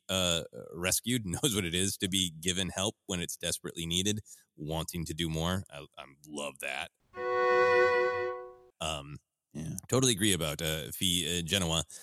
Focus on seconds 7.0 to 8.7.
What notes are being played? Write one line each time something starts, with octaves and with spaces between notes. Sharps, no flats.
F#4 B4